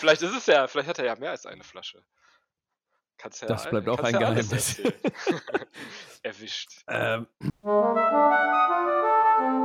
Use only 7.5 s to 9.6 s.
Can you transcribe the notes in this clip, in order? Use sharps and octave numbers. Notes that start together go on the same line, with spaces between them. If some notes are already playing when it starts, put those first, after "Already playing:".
G#3
A#3
E5
D4
F#5
D#6
F4
D5
A4
A4
C4